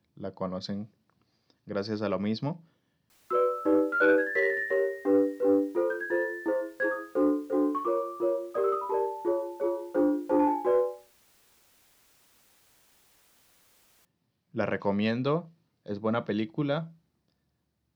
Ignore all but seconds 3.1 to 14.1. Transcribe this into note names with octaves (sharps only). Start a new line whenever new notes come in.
F#4 B4 D5 E6
D#4 G4 B4 D5
F6
D#4 G4 B4 D5 F#6
G6
G#6
A6
G4 A#4 C#5 B6
A#6
A6
A#6
G4 A#4 C#5 A#6
D4 G4 B4
D4 G4 B4
F4 A4 C5
G6
G#6
F4 A4 C5 A6
E4 G#4 C5
E4 G#4 C5 G#6
D#6
D4 F#4 A4 C5
D4 F#4 A4 C5
C#6
F4 A#4 C#5 D6
F4 A#4 C#5
G4 A#4 D5 D#6
E6
D#6
B5
G4 A#4 D5 A5
F4 G#4 C#5
F4 G#4 C#5
D4 F4 G#4 C5
D4 F4 G#4 C5 A5
A5
G#5
F#4 B4 D5 G#5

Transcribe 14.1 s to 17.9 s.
La recomiendo, es buena película,